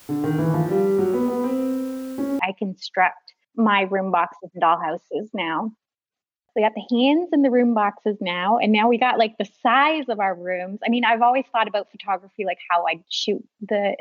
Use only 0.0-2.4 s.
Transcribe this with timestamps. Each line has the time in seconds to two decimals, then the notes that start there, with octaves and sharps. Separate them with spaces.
0.09 D3
0.24 D#3
0.38 E3
0.54 F3
0.69 G3
0.98 F#3
1.13 B3
1.28 B3
1.44 C4
2.18 C#4